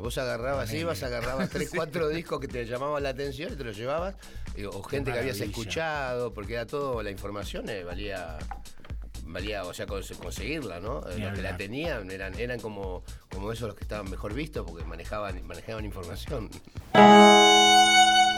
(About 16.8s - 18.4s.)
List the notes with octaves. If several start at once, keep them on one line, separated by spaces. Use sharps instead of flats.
G#3 E4 F#5